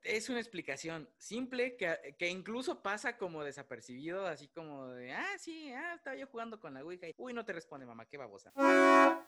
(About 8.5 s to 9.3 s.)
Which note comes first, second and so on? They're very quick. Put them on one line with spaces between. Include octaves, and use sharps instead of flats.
C#4 E4 F#4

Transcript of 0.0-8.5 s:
Es una explicación simple que, que incluso pasa como desapercibido, así como de, ah, sí, ah, estaba yo jugando con la Ouija y, uy, no te responde mamá, qué babosa,